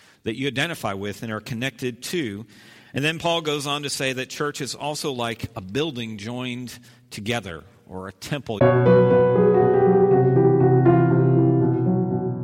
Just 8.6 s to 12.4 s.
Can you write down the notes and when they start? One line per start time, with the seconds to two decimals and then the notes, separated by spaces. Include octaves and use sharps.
8.61 B2 C#5
8.86 F#3 B4
9.10 B2 B4
9.35 F#3 G#4
9.54 F#4
9.61 B2
9.73 G4
9.86 F#3
9.92 G4
10.11 C3 F#4
10.35 E3 G4
10.60 C3 F#4
10.85 E3 F4
11.10 C3
11.36 E3
11.61 B2
11.86 F#3
12.11 B2